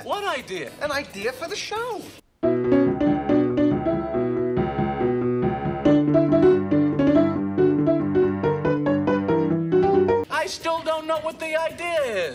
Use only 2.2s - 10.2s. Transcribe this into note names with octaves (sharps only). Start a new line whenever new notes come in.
B2 E4
B2
C#4
C#2
D4
C#2
B2 D4
B2
D4
C#2
E4
C#2
B2
B2
C#2
C#2
B2
B2
C#2
C#2
D3 D4
D3
E4
G2 E4
F#4
G2
D3 D4
D3
C#4
D4
G2 E4
G2
D3 F#4
D3
E4
G2
F#4
G2
D3 A#4
D3 B4
G2 C#5
G2 B4
E3 A#4
E3
G2 F#4
G4
G2 F#4
A#4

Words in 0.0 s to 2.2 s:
What idea? An idea for the show.